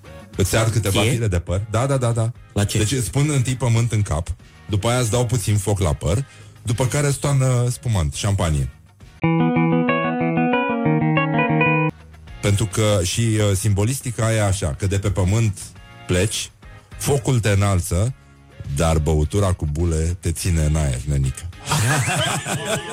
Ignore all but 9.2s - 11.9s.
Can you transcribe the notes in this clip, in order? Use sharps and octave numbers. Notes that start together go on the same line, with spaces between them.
E3
B3
E3
B3
E3 C#5
B3
E3
B3
C#4 B4
A#3
D#3
D#3
C#4 C#5
A#3 B4
D#3
B4
D#3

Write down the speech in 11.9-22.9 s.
Pentru că și uh, simbolistica e așa, că de pe pământ pleci, focul te înalță, dar băutura cu bule te ține în aer, nenică.